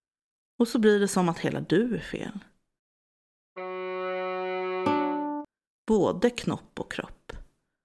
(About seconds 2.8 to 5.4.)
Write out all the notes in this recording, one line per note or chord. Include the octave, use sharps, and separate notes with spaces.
F#3
D4